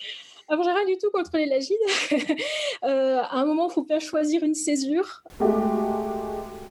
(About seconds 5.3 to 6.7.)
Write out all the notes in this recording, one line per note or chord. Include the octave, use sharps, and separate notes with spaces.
G#3 A3 F#4 G4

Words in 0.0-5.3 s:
Alors, j'ai rien du tout contre les lagides. euh, à un moment, il faut bien choisir une césure.